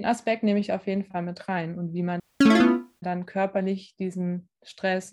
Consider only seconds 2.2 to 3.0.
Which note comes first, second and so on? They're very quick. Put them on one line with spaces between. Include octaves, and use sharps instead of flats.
C#4 A3 E4 F4 B3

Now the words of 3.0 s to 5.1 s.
dann körperlich diesen Stress,